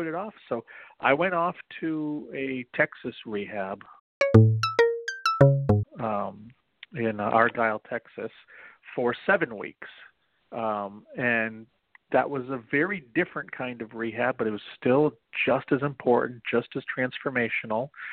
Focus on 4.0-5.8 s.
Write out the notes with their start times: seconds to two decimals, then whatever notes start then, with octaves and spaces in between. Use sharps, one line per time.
4.21 C#5
4.34 A2
4.63 E6
4.79 A#4
5.08 G6
5.26 E6
5.41 C#3
5.69 G#2